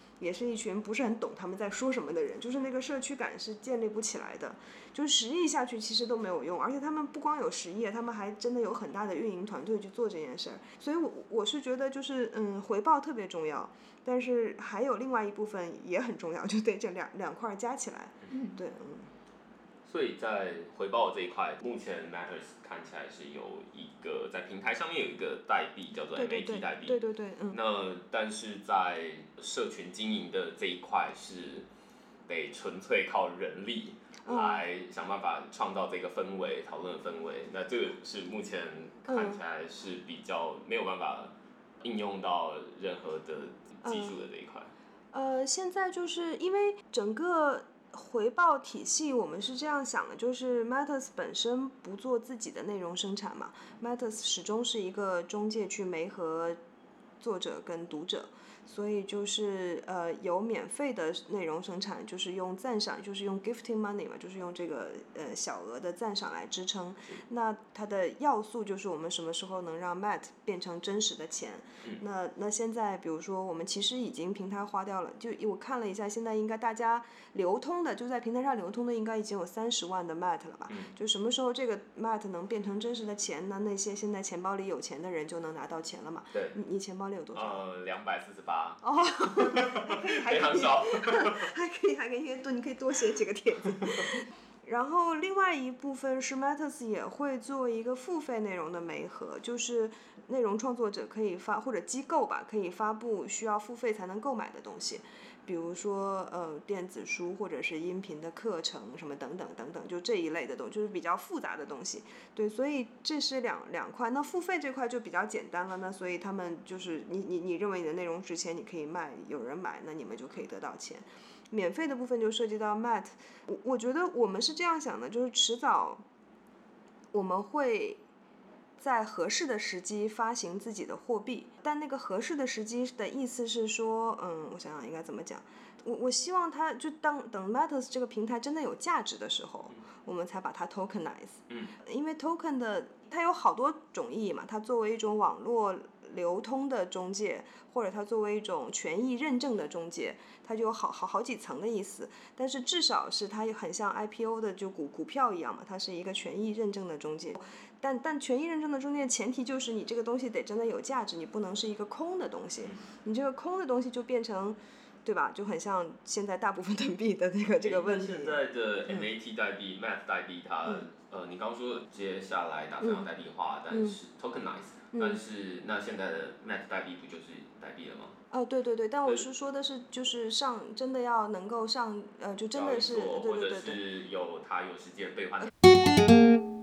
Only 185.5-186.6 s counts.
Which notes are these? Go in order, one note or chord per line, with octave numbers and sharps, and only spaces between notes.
F#4
F#4
D4
G#3
A#3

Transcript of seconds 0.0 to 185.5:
也是一群不是很懂他们在说什么的人，就是那个社区感是建立不起来的，就是十亿下去其实都没有用，而且他们不光有实业，他们还真的有很大的运营团队去做这件事儿，所以，我我是觉得就是嗯，回报特别重要，但是还有另外一部分也很重要，就对这两两块加起来，对，嗯。所以在回报这一块，目前 Matters 看起来是有一个在平台上面有一个代币叫做 MAT 代币，对对对，嗯。那但是在社群经营的这一块是得纯粹靠人力来想办法创造这个氛围、讨论氛围。那这个是目前看起来是比较没有办法应用到任何的技术的这一块。呃，现在就是因为整个。回报体系，我们是这样想的，就是 Matters 本身不做自己的内容生产嘛，Matters 始终是一个中介去媒合 作者跟读者。所以就是呃有免费的内容生产，就是用赞赏，就是用 gifting money 嘛，就是用这个呃小额的赞赏来支撑。那它的要素就是我们什么时候能让 mat 变成真实的钱？那那现在比如说我们其实已经平台花掉了，就我看了一下，现在应该大家流通的就在平台上流通的应该已经有三十万的 mat 了吧？就什么时候这个 mat 能变成真实的钱呢？那些现在钱包里有钱的人就能拿到钱了嘛？对，你你钱包里有多少？呃，两百四十八。哦，还可以，还可以，还可以多，你可以多写几个帖子。然后另外一部分是 Matters 也会做一个付费内容的媒合，就是 内容创作者可以发或者机构吧，可以发布需要付费才能购买的东西。比如说，呃，电子书或者是音频的课程什么等等等等，就这一类的东，就是比较复杂的东西。对，所以这是两两块。那付费这块就比较简单了。那所以他们就是你你你认为你的内容值钱，你可以卖，有人买，那你们就可以得到钱。免费的部分就涉及到 Mat，我我觉得我们是这样想的，就是迟早我们会。在合适的时机发行自己的货币，但那个合适的时机的意思是说，嗯，我想想应该怎么讲。我我希望它就当等 Matters 这个平台真的有价值的时候，我们才把它 tokenize。嗯。因为 token 的它有好多种意义嘛，它作为一种网络。流通的中介，或者它作为一种权益认证的中介，它就有好好好几层的意思。但是至少是它很像 IPO 的就股股票一样嘛，它是一个权益认证的中介。但但权益认证的中介前提就是你这个东西得真的有价值，你不能是一个空的东西。你这个空的东西就变成。对吧？就很像现在大部分的币的那个这个问题。现在的 MAT 代币、MAT 代币，它 呃，你刚刚说接下来打算要代币化，但是 tokenize，但是那现在的 MAT 代币不就是 代币了吗？哦，对对对，但我是说的是，就是上真的要能够上呃，就真的是对对对对，是有它有实际的兑换。